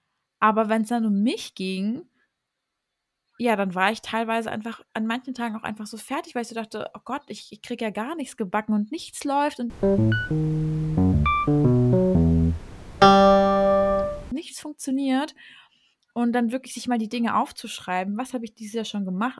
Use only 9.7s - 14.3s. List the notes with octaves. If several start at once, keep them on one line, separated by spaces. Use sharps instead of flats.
G3
A2
F#6
D#3
F#2
D2
D6
D3
B2
F#3
E2
G3 D5